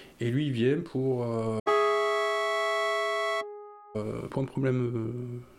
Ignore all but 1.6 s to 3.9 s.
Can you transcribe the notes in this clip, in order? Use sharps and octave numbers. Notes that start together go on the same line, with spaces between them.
G#4 E5 C#6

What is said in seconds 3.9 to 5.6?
pour un problème